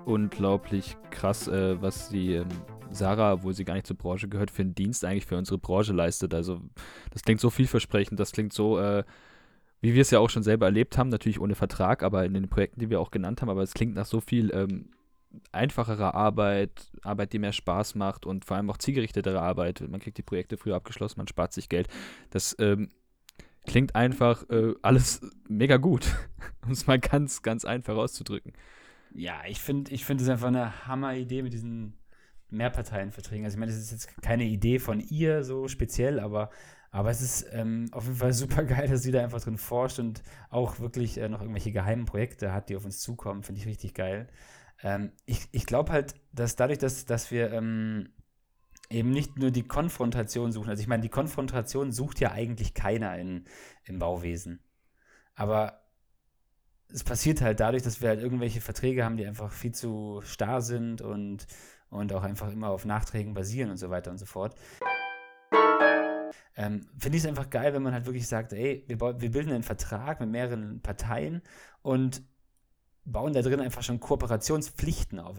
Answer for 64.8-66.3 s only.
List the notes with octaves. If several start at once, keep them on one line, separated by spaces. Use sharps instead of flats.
B4 G5
D#4 E4 A4 A#4 B5 C#6
D#4 D5 F#5 G#5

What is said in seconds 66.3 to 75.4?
Ähm, Finde ich es einfach geil, wenn man halt wirklich sagt, ey, wir, wir bilden einen Vertrag mit mehreren Parteien und bauen da drin einfach schon Kooperationspflichten auf.